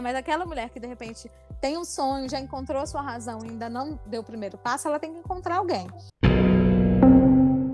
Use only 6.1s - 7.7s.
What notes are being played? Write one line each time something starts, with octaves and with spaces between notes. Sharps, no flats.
F#1 B1 A#2
C4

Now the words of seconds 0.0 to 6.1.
Mas aquela mulher que de repente tem um sonho, já encontrou a sua razão e ainda não deu o primeiro passo, ela tem que encontrar alguém.